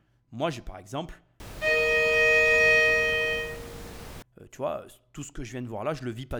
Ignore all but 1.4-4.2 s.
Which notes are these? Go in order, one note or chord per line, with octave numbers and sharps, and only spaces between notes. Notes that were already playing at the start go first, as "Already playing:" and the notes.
A#4 D#5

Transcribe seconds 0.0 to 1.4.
Moi, j'ai par exemple,